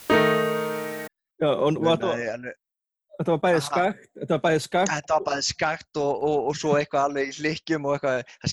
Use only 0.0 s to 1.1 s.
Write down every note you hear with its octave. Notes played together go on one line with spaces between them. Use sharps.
D#3 A3 D#4